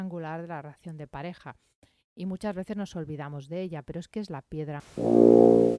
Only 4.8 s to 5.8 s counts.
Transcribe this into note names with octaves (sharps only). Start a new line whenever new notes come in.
A#1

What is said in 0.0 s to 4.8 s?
angular de la relación de pareja y muchas veces nos olvidamos de ella, pero es que es la piedra